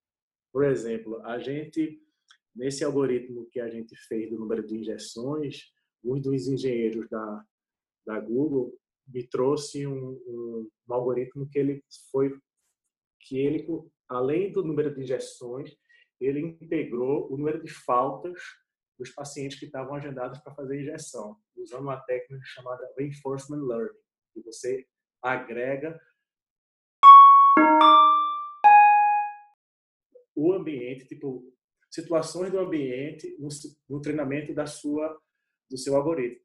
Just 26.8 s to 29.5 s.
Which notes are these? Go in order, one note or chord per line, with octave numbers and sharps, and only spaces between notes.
C#6
D#4
D6
G#5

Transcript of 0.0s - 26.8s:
Por exemplo, a gente nesse algoritmo que a gente fez do número de injeções, um dos engenheiros da da Google me trouxe um, um, um algoritmo que ele foi que ele além do número de injeções, ele integrou o número de faltas dos pacientes que estavam agendados para fazer injeção, usando uma técnica chamada reinforcement learning que você agrega